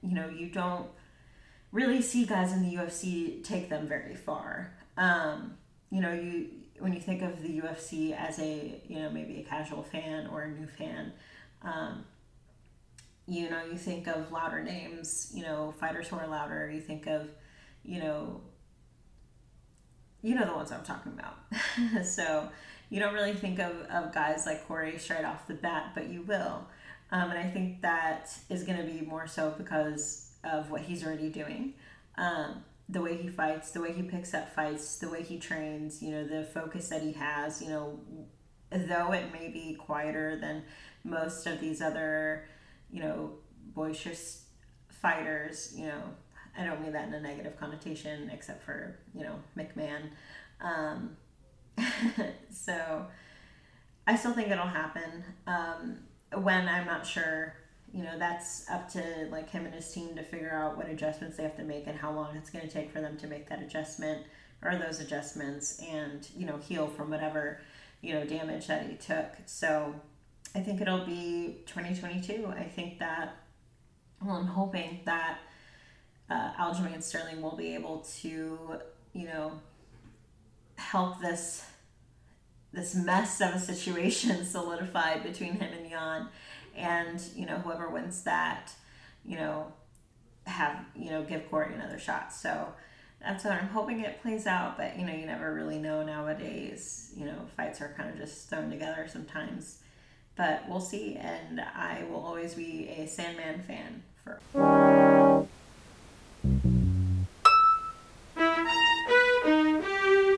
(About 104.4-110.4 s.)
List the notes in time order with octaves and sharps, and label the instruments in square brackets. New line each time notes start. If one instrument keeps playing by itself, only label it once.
[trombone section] D#3 G3 C#4
[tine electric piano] C2
B1
F#2
[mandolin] E6
[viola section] E4
A#5
B4
D#4
G4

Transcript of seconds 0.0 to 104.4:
you know you don't really see guys in the UFC take them very far. Um, you know, you when you think of the UFC as a you know maybe a casual fan or a new fan, um, you know you think of louder names. You know, fighters who are louder. You think of you know you know the ones I'm talking about. so you don't really think of, of guys like Corey straight off the bat, but you will. Um, and I think that is going to be more so because of what he's already doing. Um, the way he fights, the way he picks up fights, the way he trains, you know, the focus that he has, you know, though it may be quieter than most of these other, you know, boisterous fighters, you know, I don't mean that in a negative connotation, except for, you know, McMahon. Um, so I still think it'll happen. Um, when I'm not sure, you know, that's up to like him and his team to figure out what adjustments they have to make and how long it's going to take for them to make that adjustment or those adjustments and, you know, heal from whatever, you know, damage that he took. So I think it'll be 2022. I think that, well, I'm hoping that uh, Aljamain Sterling will be able to, you know, help this this mess of a situation solidify between him and Yan, and you know whoever wins that, you know, have you know give Corey another shot. So that's what I'm hoping it plays out. But you know you never really know nowadays. You know fights are kind of just thrown together sometimes. But we'll see, and I will always be a Sandman fan for